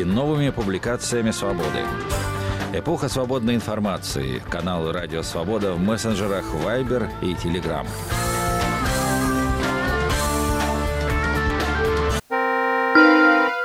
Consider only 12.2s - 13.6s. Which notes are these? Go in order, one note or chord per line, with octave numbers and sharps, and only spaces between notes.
C4 A#4
D#4 B4 F5 F6